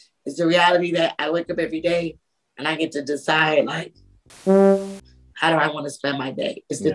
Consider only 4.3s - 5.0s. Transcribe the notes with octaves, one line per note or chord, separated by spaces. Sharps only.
G3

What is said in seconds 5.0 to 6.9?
how do I want to spend my day? It's the Yeah.